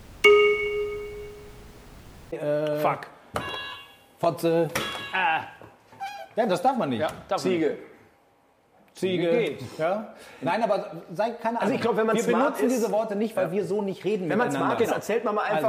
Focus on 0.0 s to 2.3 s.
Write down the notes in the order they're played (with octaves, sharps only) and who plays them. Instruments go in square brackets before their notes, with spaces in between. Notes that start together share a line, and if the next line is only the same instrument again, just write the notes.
[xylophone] G#4 C#7 F7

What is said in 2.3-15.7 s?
Äh, Fuck. Fotze. Ah, Ja, das darf man nicht. ja, darf man nicht. Ziege. Ziege. Geht. Ja. Nein, aber sei keine Also ich glaub, wenn man Wir smart benutzen ist- diese Worte nicht, weil wir so nicht reden Wenn man miteinander. smart ist, erzählt man mal einfach.